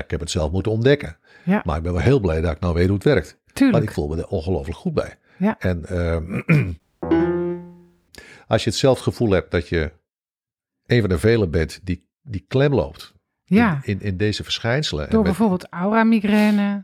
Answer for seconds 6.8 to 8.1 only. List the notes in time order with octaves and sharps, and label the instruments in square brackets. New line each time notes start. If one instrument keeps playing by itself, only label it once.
[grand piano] E2
E3
F3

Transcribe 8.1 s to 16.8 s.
als je hetzelfde gevoel hebt dat je een van de velen bent die, die klem loopt Ja, in, in, in deze verschijnselen. en door met- bijvoorbeeld aura-migraine.